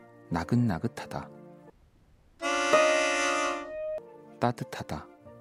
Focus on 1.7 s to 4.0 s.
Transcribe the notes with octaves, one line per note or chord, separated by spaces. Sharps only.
C#4 D4 F4
D#5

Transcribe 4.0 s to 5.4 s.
따뜻하다,